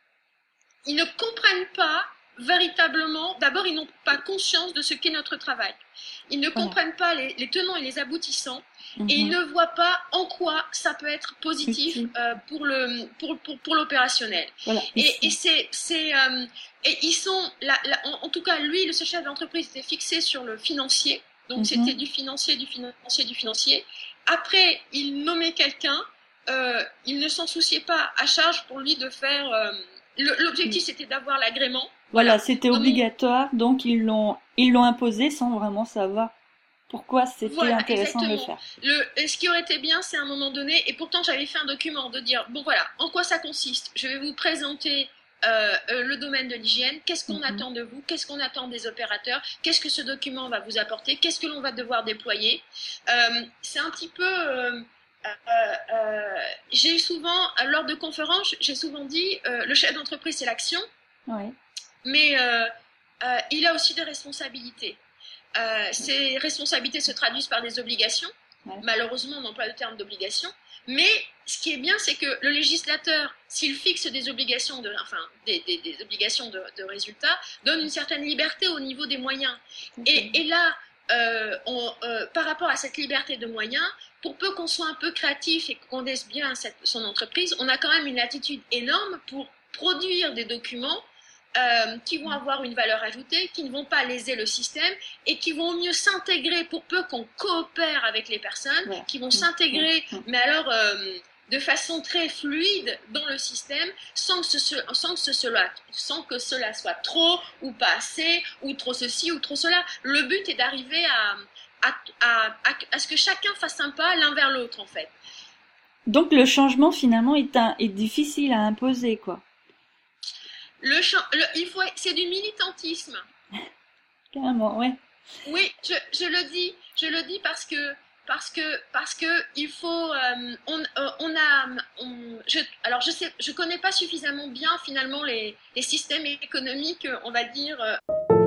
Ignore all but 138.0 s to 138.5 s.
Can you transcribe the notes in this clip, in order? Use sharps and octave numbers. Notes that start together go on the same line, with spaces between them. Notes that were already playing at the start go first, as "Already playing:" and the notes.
D#5
A2 F3 A4